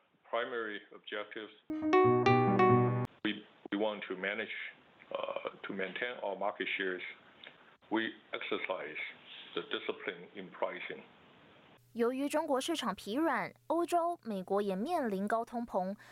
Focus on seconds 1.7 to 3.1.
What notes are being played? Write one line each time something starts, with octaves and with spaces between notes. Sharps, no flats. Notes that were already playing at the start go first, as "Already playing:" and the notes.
Already playing: D#4
D#4
F#4
B2
B2 G4
G3
F#4
B2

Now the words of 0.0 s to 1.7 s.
primary objectives.